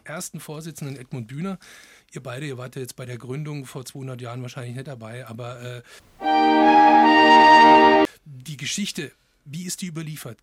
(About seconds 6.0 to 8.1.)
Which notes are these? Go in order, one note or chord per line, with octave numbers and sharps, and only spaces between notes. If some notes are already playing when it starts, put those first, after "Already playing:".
A#3 D#4 G4 G5
G#5
A#5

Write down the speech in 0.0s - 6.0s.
ersten Vorsitzenden Edmund Bühner. Ihr beide, ihr wart ja jetzt bei der Gründung vor 200 Jahren wahrscheinlich nicht dabei, aber äh,